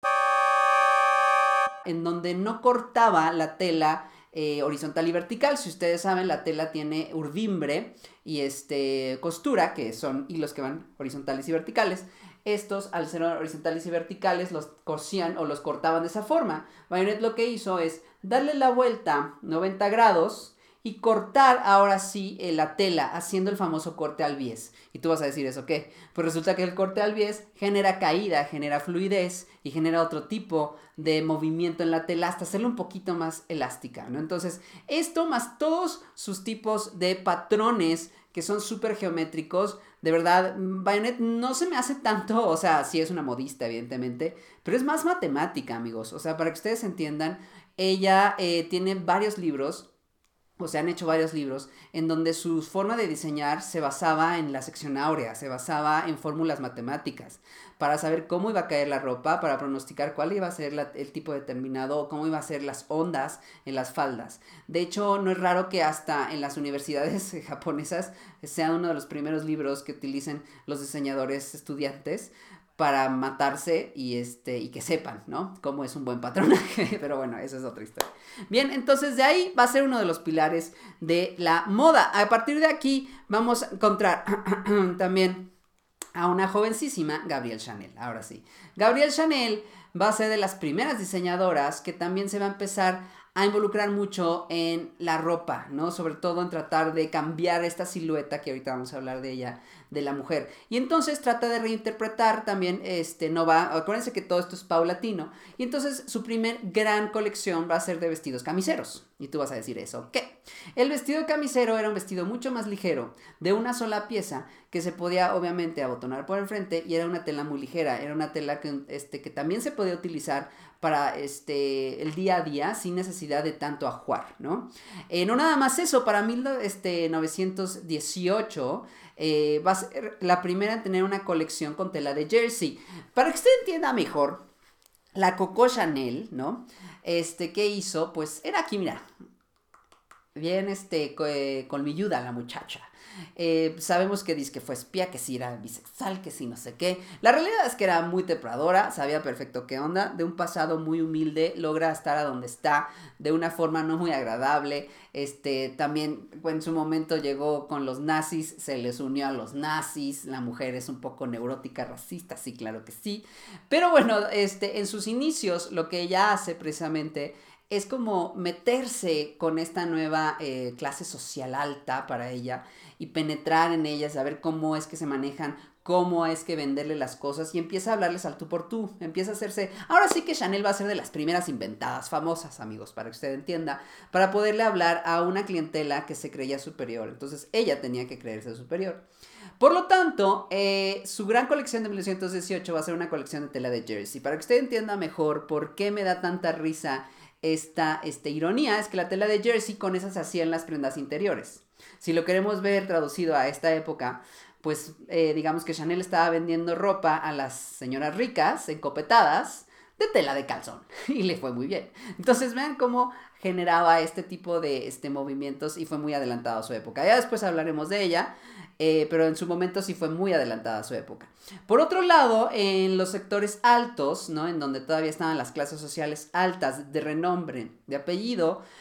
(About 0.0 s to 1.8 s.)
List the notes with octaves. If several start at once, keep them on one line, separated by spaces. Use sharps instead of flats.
C#5 D5 G5 D#6